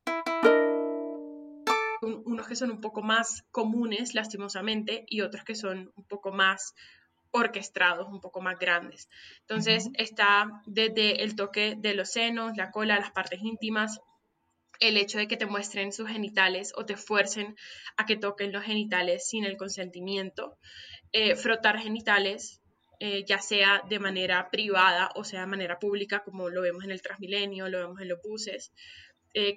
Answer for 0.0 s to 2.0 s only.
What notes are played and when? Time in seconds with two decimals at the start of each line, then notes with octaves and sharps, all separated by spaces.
0.07 E4
0.26 E4
0.43 D4 A#4 D#5
1.67 A4 A5 D6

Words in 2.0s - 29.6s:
unos que son un poco más comunes, lastimosamente, y otros que son un poco más orquestados, un poco más grandes. Entonces está desde el toque de los senos, la cola, las partes íntimas, el hecho de que te muestren sus genitales o te fuercen a que toquen los genitales sin el consentimiento, eh, frotar genitales, eh, ya sea de manera privada o sea de manera pública, como lo vemos en el Transmilenio, lo vemos en los buses, eh,